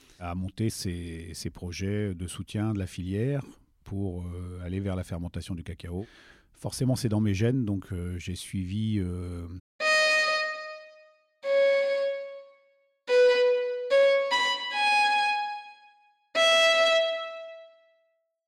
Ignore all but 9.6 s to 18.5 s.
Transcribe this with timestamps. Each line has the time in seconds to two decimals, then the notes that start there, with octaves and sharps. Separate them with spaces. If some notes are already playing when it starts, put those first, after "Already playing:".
9.83 D#5
11.47 C#5
13.09 B4
13.91 C#5
14.32 B5
14.73 G#5
16.37 E5